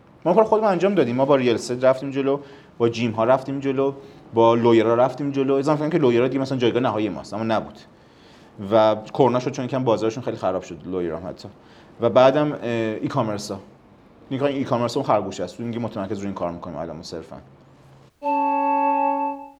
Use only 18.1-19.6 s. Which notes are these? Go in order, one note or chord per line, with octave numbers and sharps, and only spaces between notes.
C#4 A5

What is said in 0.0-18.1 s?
ما کار خودمون انجام دادیم. ما با ریل رفتیم جلو با جیم ها رفتیم جلو با لویرا رفتیم جلو. اضافه که لویرا دیگه مثلا جایگاه نهایی ماست اما نبود. و کرونا شد چون یکم بازارشون خیلی خراب شد لویرا حتی. و بعدم ای کامرس ها. ای کامرس اون خرگوش است. اینکه متمرکز روی این کار می‌کنیم الان صرفا.